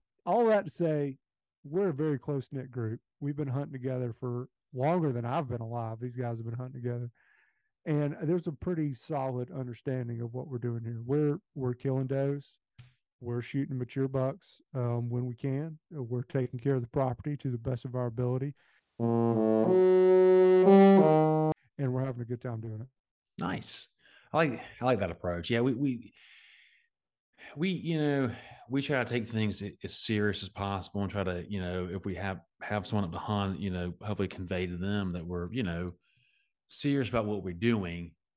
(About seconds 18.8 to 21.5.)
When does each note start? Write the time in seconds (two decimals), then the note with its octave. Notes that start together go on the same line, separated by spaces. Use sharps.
19.00 A#2
19.33 A2
19.66 F#3
20.65 G3
20.99 D#3